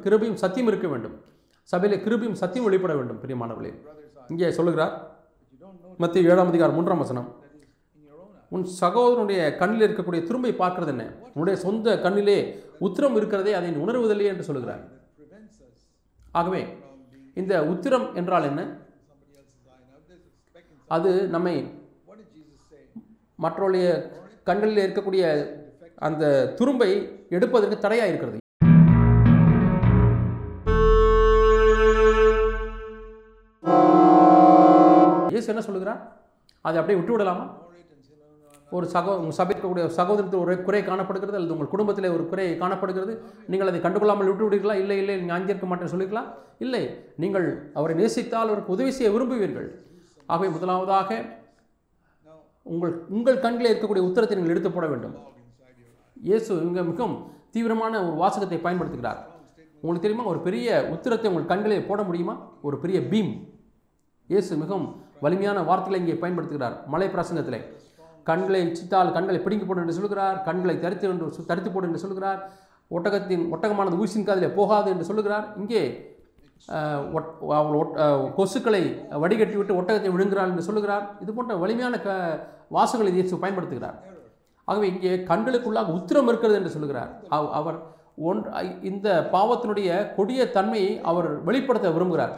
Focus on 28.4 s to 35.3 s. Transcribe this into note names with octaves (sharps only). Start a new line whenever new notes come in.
E3 F3 G3 A#3
A#1
D#3 E3 F#3 A#3
D#1
F#3
A#1 F2
E1 A3
D#3 F3 F#3 E4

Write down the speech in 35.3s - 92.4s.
இயேசு என்ன சொல்லுகிறார்? அதை அப்படியே விட்டு விடலாமா? ஒரு சகோ உங்கள் இருக்கக்கூடிய சகோதரத்தில் ஒரு குறை காணப்படுகிறது அல்லது உங்கள் குடும்பத்தில் ஒரு குறை காணப்படுகிறது. நீங்கள் அதை கண்டுகொள்ளாமல் விட்டு விடுவீர்களா இல்லை இல்லை நீங்கள் அஞ்சிருக்க மாட்டேன்னு சொல்லிக்கலாம் இல்லை. நீங்கள் அவரை நேசித்தால் அவருக்கு உதவி செய்ய விரும்புவீர்கள். ஆகவே முதலாவதாக உங்கள் உங்கள் கண்களில் இருக்கக்கூடிய உத்தரத்தை நீங்கள் எடுத்து போட வேண்டும். இயேசு இங்கே மிகவும் தீவிரமான ஒரு வாசகத்தை பயன்படுத்துகிறார். உங்களுக்கு தெரியுமா ஒரு பெரிய உத்திரத்தை உங்கள் கண்களில் போட முடியுமா? ஒரு பெரிய பீம். இயேசு மிகவும் வலிமையான வார்த்தைகளை இங்கே பயன்படுத்துகிறார். மலை பிரசங்கத்தில் கண்களை சித்தால் கண்களை பிடுங்கி போடும் என்று சொல்கிறார். கண்களை தரித்து என்று தரித்து போடும் என்று சொல்கிறார். ஒட்டகத்தின் ஒட்டகமானது ஊசின் காதில் போகாது என்று சொல்லுகிறார் இங்கே ஒட்- ஒட்- கொசுக்களை வடிகட்டி விட்டு ஒட்டகத்தை விழுங்குகிறார் என்று சொல்லுகிறார் இது போன்ற வலிமையான க வாசகங்களை இயேசு பயன்படுத்துகிறார். ஆகவே இங்கே கண்களுக்குள்ளாக உத்திரம் இருக்கிறது என்று சொல்கிறார். அவர் ஒன் இந்த பாவத்தினுடைய கொடிய தன்மையை அவர் வெளிப்படுத்த விரும்புகிறார்.